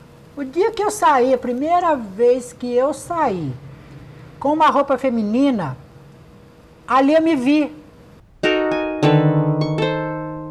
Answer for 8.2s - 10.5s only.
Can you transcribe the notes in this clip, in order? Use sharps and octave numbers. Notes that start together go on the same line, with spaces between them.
D#4 F#4 A4 A#4
G#5
D3 D#3 A4 B4
C#6
A4 C5